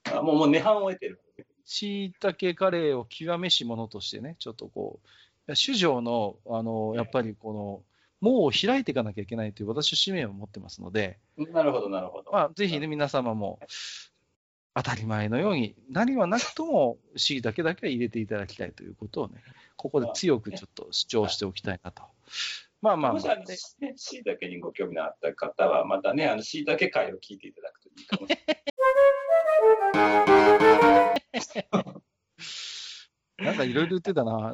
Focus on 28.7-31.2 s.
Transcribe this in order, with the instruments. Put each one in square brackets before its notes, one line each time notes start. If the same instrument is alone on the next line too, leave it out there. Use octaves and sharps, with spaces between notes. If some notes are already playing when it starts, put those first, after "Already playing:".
[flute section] C5
C#5
E5
D#5
A4
G4
[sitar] G#2 [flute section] G#4
[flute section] G#4
[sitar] G#2 [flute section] G4
[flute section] G#4
[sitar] G#2 [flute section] A4
[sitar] G2 [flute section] A#4
[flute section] B4